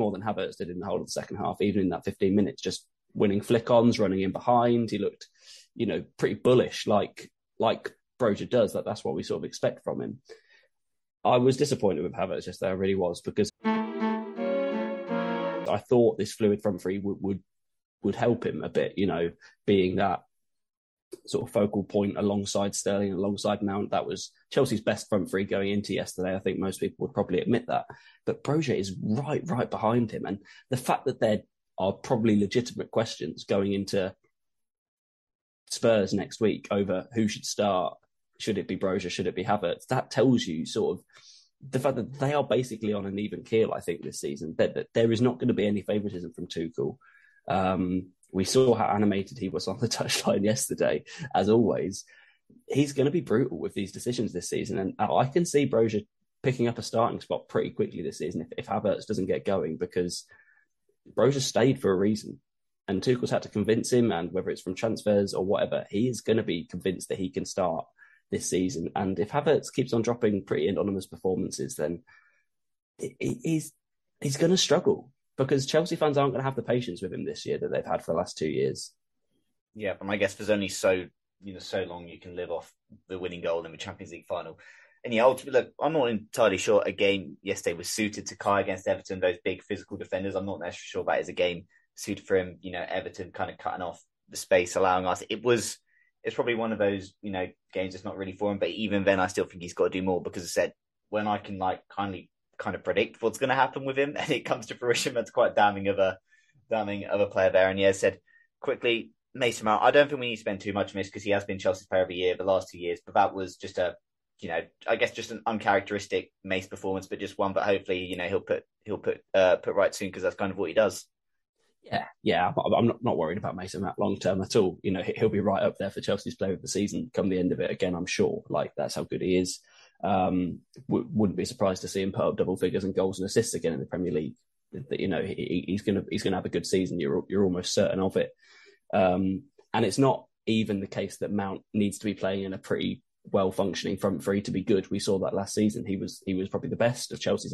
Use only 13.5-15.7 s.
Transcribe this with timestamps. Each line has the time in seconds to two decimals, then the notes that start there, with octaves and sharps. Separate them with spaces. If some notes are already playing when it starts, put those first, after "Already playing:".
13.64 A3 A#3 E4 G4
14.01 A3
14.36 G3 A#3 C#4 F4 C#5
14.72 A3
15.08 F3 A#3 C#4 E4 A#4 C#5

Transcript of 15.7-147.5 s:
I thought this fluid front three would would would help him a bit. You know, being that sort of focal point alongside Sterling, alongside Mount. That was Chelsea's best front three going into yesterday. I think most people would probably admit that. But Broja is right, right behind him. And the fact that there are probably legitimate questions going into Spurs next week over who should start. Should it be Broja? Should it be Havertz? That tells you sort of the fact that they are basically on an even keel, I think, this season. That, that there is not going to be any favouritism from Tuchel. Um, we saw how animated he was on the touchline yesterday, as always. He's going to be brutal with these decisions this season, and I can see Broja picking up a starting spot pretty quickly this season if, if Havertz doesn't get going because Broja stayed for a reason. And Tuchel's had to convince him, and whether it's from transfers or whatever, he is going to be convinced that he can start this season. And if Havertz keeps on dropping pretty anonymous performances, then he's he's going to struggle because Chelsea fans aren't going to have the patience with him this year that they've had for the last two years. Yeah, and I guess there's only so you know so long you can live off the winning goal in the Champions League final. And yeah, ultimately, look, I'm not entirely sure a game yesterday was suited to Kai against Everton, those big physical defenders. I'm not necessarily sure that is a game suited for him. You know, Everton kind of cutting off the space, allowing us. It was, it's probably one of those, you know, games that's not really for him. But even then, I still think he's got to do more because I said, when I can like kindly kind of predict what's going to happen with him and it comes to fruition. That's quite damning of a damning of a player there. And yeah, said quickly, Mason Mount. I don't think we need to spend too much on this because he has been Chelsea's player of the year the last two years, but that was just a, you know, I guess just an uncharacteristic Mace performance, but just one. But hopefully, you know, he'll put he'll put uh, put right soon because that's kind of what he does. Yeah, yeah, I'm not, not worried about Mason Mount long term at all. You know, he'll be right up there for Chelsea's player of the season come the end of it. Again, I'm sure. Like that's how good he is. Um, w- wouldn't be surprised to see him put up double figures and goals and assists again in the Premier League. That you know he, he's gonna he's gonna have a good season. You're you're almost certain of it. Um, and it's not even the case that Mount needs to be playing in a pretty well functioning front three to be good. We saw that last season. He was he was probably the best of Chelsea's